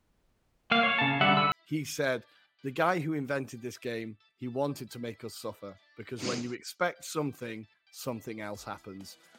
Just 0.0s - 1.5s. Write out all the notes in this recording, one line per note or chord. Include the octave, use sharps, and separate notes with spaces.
A#3 F5
C#5
C#3 A5
D3 G3 E5 F#5
D3 B5 E6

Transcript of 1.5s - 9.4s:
he said, "The guy who invented this game, he wanted to make us suffer because when you expect something, something else happens."